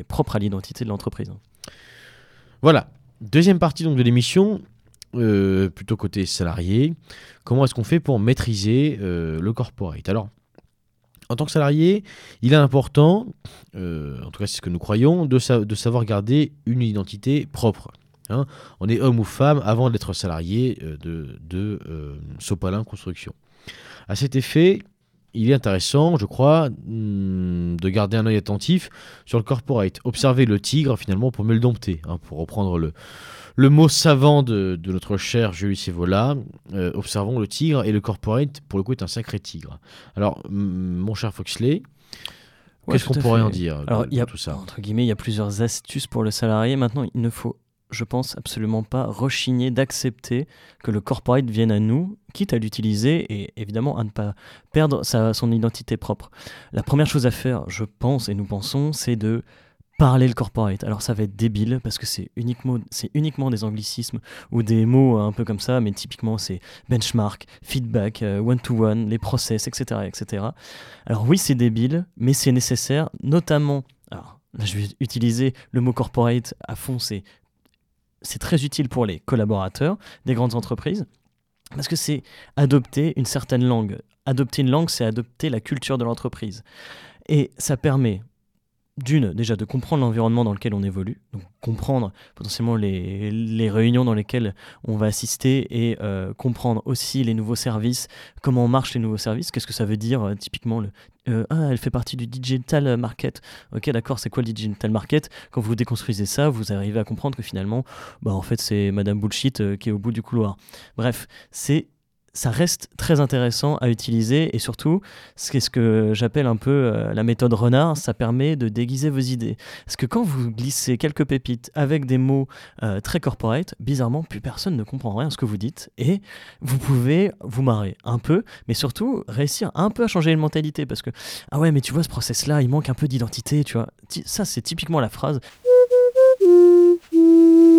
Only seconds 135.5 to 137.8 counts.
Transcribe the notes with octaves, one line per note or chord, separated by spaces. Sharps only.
B4
B4
C5
G4
F4
E4